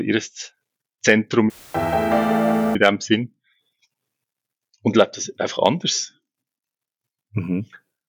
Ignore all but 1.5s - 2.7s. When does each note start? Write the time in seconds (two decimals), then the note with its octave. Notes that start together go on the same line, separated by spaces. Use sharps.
1.74 E2 E5 G5
1.93 A3 E5 G5
2.11 A3 D5 F5
2.29 A3
2.48 A3